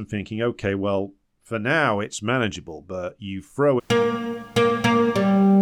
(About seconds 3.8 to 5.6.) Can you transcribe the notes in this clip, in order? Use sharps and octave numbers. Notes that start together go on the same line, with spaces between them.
A#3
A#3
A#3
G3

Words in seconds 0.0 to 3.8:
and thinking, okay, well, for now it's manageable, but you throw